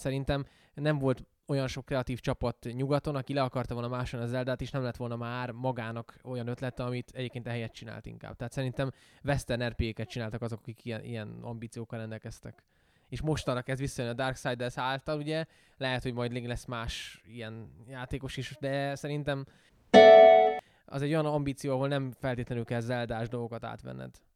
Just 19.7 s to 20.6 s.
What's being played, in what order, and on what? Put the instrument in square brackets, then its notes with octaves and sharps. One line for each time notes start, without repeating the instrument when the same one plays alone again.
[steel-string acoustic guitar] A4 D5 E5 F#5